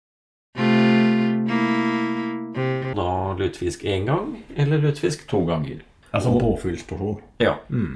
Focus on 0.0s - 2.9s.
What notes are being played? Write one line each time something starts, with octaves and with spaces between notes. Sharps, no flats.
C3 A3 F4
A#3 E4
C3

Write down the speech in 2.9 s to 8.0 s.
da lutefisk én gang, eller lutefisk to ganger. Altså påfyllsporsjon. Ja.